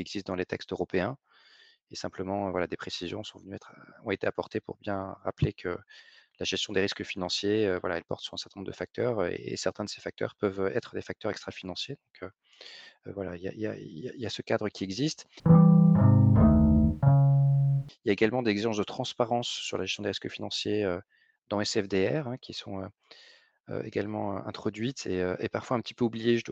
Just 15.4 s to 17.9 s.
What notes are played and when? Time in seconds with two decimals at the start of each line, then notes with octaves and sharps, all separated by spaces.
15.46 E3 F#3 G3
15.95 G#2 C3
16.34 F1 D2 D#3 A3
17.03 C#3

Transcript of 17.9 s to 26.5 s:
Il y a également des exigences de transparence sur la gestion des risques financiers dans SFDR hein, qui sont également introduites et, parfois un petit peu oubliées.